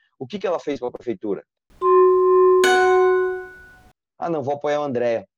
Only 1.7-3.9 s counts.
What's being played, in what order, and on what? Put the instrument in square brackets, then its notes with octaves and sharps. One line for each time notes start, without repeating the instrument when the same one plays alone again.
[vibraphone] F#4 C6
[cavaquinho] F#5